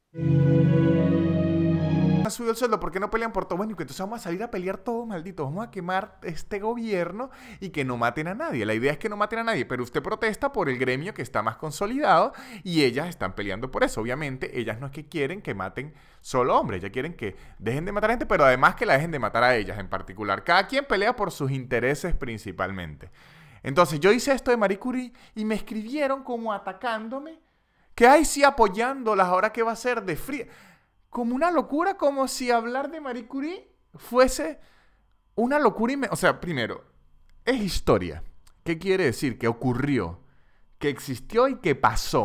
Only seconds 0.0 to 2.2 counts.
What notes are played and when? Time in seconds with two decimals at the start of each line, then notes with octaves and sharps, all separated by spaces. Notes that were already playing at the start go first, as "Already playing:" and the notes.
0.12 F#2 C#3 E3 B4
0.51 C#5
0.91 F#2 E3 D#5
1.69 F#2 D#3 F#3 G#5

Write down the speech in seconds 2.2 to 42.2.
han subido el sueldo, ¿por qué no pelean por todo? Bueno, y que entonces vamos a salir a pelear todo, maldito, vamos a quemar este gobierno y que no maten a nadie. La idea es que no maten a nadie, pero usted protesta por el gremio que está más consolidado y ellas están peleando por eso. Obviamente, ellas no es que quieren que maten solo hombres, ellas quieren que dejen de matar a gente, pero además que la dejen de matar a ellas particular. Cada quien pelea por sus intereses principalmente. Entonces yo hice esto de Marie Curie y me escribieron como atacándome, que hay sí apoyándolas ahora que va a ser de fría. Como una locura, como si hablar de Marie Curie fuese una locura. O sea, primero, es historia. ¿Qué quiere decir? Que ocurrió, que existió y que pasó.